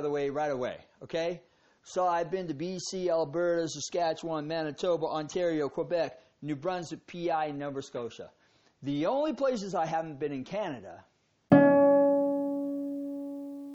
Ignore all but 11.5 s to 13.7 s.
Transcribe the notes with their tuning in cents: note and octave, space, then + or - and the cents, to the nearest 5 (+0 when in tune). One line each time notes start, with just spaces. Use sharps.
C#4 +30